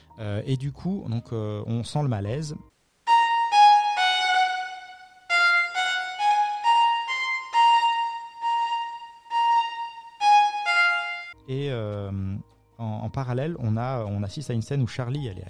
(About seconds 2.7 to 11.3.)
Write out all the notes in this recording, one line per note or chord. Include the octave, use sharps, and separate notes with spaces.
A#5
G#5
F#5
F5
F#5
G#5
A#5
C6
A#5
A#5
A#5
G#5
F5